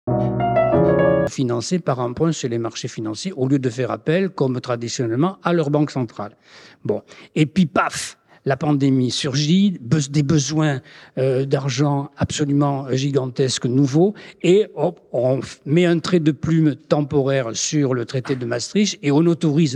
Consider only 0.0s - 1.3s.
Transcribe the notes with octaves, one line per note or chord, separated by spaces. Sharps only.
C2 B2 D#5
F5
E5
E2 C#3 F3 D5
C#5
C#5
D5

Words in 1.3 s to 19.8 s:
financer par emprunt sur les marchés financiers, au lieu de faire appel, comme traditionnellement, à leur Banque Centrale. Bon. Et puis, paf! La pandémie surgit, des besoins euh, d'argent absolument gigantesques nouveaux, et on met un trait de plume temporaire sur le traité de Maastricht et on autorise